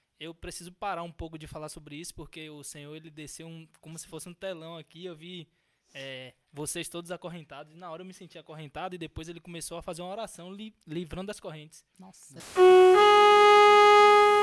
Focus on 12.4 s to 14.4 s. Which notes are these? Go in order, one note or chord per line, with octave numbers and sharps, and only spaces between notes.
F#4
G#4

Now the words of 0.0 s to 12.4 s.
eu preciso parar um pouco de falar sobre isso porque o Senhor ele desceu um, como se fosse um telão aqui, eu vi é, vocês todos acorrentados e na hora eu me senti acorrentado e depois ele começou a fazer uma oração li, livrando das correntes. Nossa.